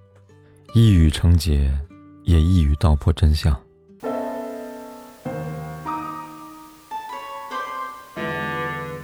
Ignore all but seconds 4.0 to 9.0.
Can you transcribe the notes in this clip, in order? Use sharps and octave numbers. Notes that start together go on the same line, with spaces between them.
B3 C#4 A4 C5 D#5 E5
D#2 C5
D#4 A#5 D6 D#6
A5
C#5 B5
B4 C5 D5 C6
G1 E2 D3 G#3 F4 B4